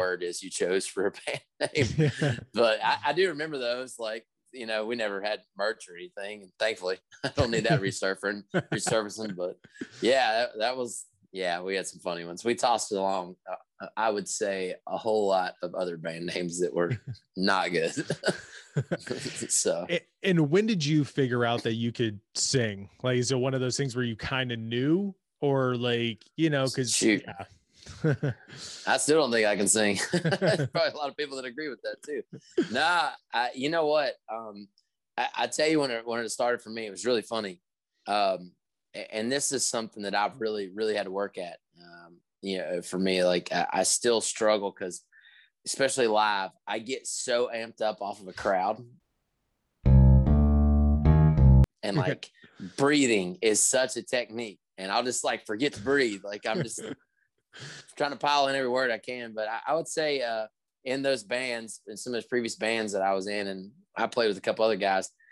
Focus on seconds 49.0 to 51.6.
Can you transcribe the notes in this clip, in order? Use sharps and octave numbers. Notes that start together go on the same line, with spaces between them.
C2
D2
D#2
C2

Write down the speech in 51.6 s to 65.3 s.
and like breathing is such a technique, and I'll just like forget to breathe. Like I'm just trying to pile in every word I can. But I, I would say uh, in those bands, in some of those previous bands that I was in, and I played with a couple other guys,